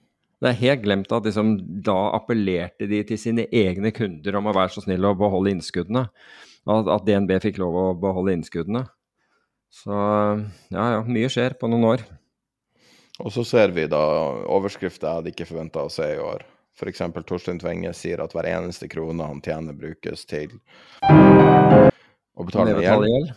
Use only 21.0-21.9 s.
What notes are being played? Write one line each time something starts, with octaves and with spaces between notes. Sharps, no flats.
G5
F2 C3 D#3 G3 G#5
F#5
C#3 E3 G#3 C4 F5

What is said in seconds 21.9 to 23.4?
å betale gjeld.